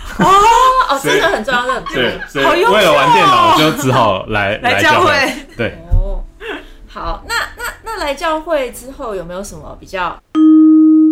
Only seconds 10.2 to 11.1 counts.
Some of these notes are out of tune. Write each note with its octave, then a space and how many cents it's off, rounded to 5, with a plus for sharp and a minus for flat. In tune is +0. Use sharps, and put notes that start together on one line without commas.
D#4 +10